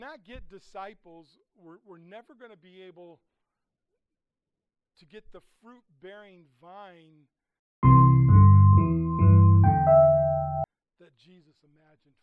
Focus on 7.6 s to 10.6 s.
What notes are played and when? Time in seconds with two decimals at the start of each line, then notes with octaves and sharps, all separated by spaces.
7.83 C2 C3 E3 C6
8.29 G2 D3
8.73 E2 E3
9.19 G2 E3
9.64 E2 D3 G5
9.87 E5